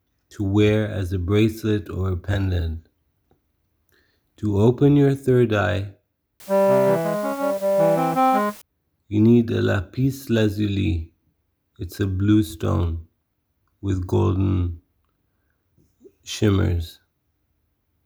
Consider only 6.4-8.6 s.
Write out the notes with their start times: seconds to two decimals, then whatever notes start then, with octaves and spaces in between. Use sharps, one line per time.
6.49 G3
6.68 C3
6.86 E3
7.04 G#3
7.23 C#4
7.41 G3
7.61 G3
7.79 E3
7.97 C4
8.15 C4
8.33 G#3